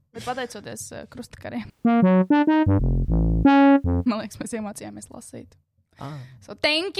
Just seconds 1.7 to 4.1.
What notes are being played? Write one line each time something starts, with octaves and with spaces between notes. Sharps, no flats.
A#3
F#3
D4
D#4
G2
F1
A1
C#4
F2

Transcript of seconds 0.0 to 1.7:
Bet pateicoties uh, krustakariem,